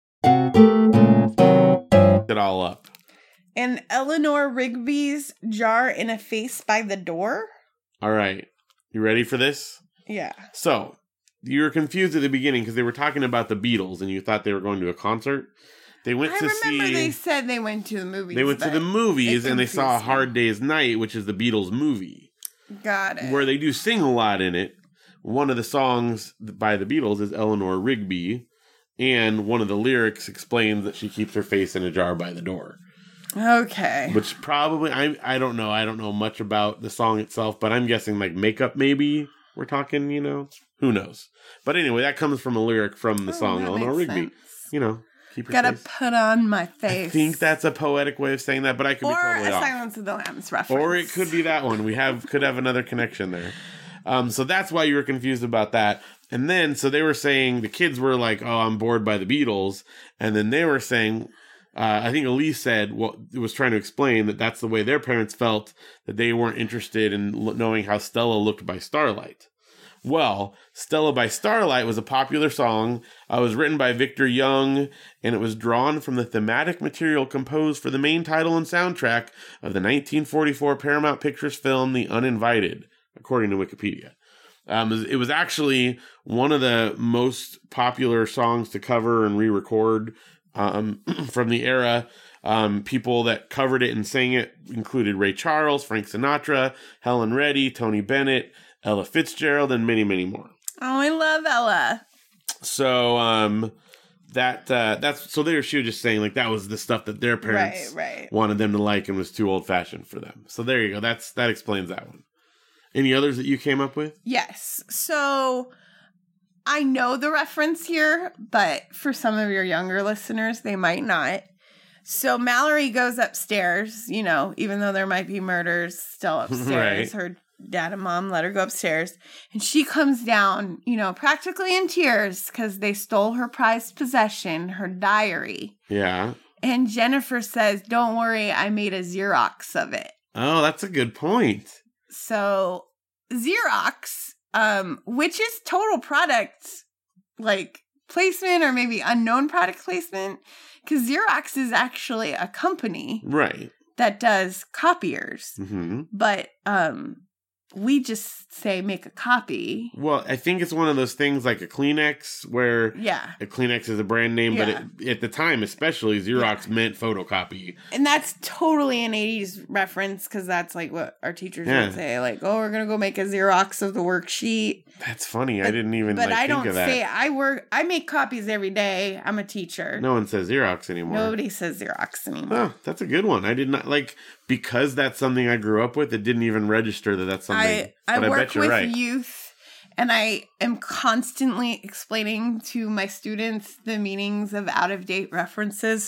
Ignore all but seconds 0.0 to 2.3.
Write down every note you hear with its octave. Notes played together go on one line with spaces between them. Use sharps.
C3 F#4 F5 F#5
A3 G4 A#4
A#2 C#3 G#3 A3
C3 D#3 F#3 B3
G2 F3 C#5 E5 G#5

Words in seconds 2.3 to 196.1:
it all up. and Eleanor Rigby's jar in a face by the door. All right, you ready for this? Yeah. So, you were confused at the beginning because they were talking about the Beatles and you thought they were going to a concert. They went I to remember see. they said they went to the movies. they went to but the movies it and they saw A confused. Hard Day's Night, which is the Beatles movie, Got it. where they do sing a lot in it. One of the songs by the Beatles is Eleanor Rigby, and one of the lyrics explains that she keeps her face in a jar by the door. okay. Which probably I I don't know. I don't know much about the song itself, but I'm guessing like makeup maybe. We're talking, you know, who knows. But anyway, that comes from a lyric from the Oh, song that Eleanor makes Rigby. sense. You know, keep Gotta face. put on my face. I think that's a poetic way of saying that, but I could or be totally a off. Silence of the Lambs reference. Or it could be that one. We have could have another connection there. Um, so that's why you were confused about that. And then so they were saying the kids were like, "Oh, I'm bored by the Beatles," and then they were saying, uh, I think Elise said, well, was trying to explain that that's the way their parents felt that they weren't interested in l- knowing how Stella looked by starlight. Well, Stella by Starlight was a popular song. Uh, it was written by Victor Young, and it was drawn from the thematic material composed for the main title and soundtrack of the 1944 Paramount Pictures film The Uninvited, according to Wikipedia. Um, it was- actually one of the most popular songs to cover and re-record um, from the era. Um, people that covered it and sang it included Ray Charles, Frank Sinatra, Helen Reddy, Tony Bennett, Ella Fitzgerald, and many, many more. Oh, I love Ella. So um, that uh, that's so there she was just saying like that was the stuff that their parents Right, right. wanted them to like and was too old fashioned for them. So there you go. That's that explains that one. Any others that you came up with? Yes. So I know the reference here, but for some of your younger listeners, they might not. So Mallory goes upstairs, you know, even though there might be murders still upstairs. Right. Her dad and mom let her go upstairs. And she comes down, you know, practically in tears because they stole her prized possession, her diary. Yeah. And Jennifer says, Don't worry, I made a Xerox of it. Oh, that's a good point. So Xerox, um, which is total product like placement or maybe unknown product placement, because Xerox is actually a company Right. that does copiers, hmm but um, we just say make a copy. Well, I think it's one of those things like a Kleenex where Yeah, a Kleenex is a brand name, Yeah. but it, at the time, especially Xerox meant photocopy. and that's totally an '80s reference because that's like what our teachers Yeah. would say, like, "Oh, we're gonna go make a Xerox of the worksheet." That's funny. I didn't even But like, I think don't of that. say I work. I make copies every day. I'm a teacher. no one says Xerox anymore. Nobody says Xerox anymore. Oh, that's a good one. I did not like because that's something I grew up with. It didn't even register that that's something. I I but I work you're with right. youth, and I am constantly explaining to my students the meanings of out of date references.